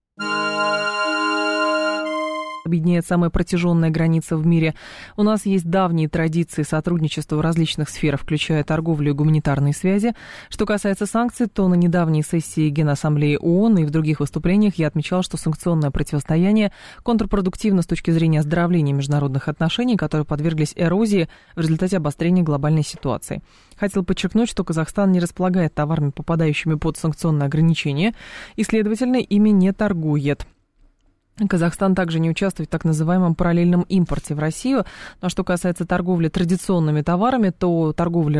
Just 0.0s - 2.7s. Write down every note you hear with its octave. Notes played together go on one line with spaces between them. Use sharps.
D#3 G#3 F6
D#4
C6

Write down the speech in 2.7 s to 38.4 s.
объединяет самая протяженная граница в мире. У нас есть давние традиции сотрудничества в различных сферах, включая торговлю и гуманитарные связи. Что касается санкций, то на недавней сессии Генассамблеи ООН и в других выступлениях я отмечал, что санкционное противостояние контрпродуктивно с точки зрения оздоровления международных отношений, которые подверглись эрозии в результате обострения глобальной ситуации. Хотел подчеркнуть, что Казахстан не располагает товарами, попадающими под санкционные ограничения, и, следовательно, ими не торгует. Казахстан также не участвует в так называемом параллельном импорте в Россию. Но что касается торговли традиционными товарами, то торговля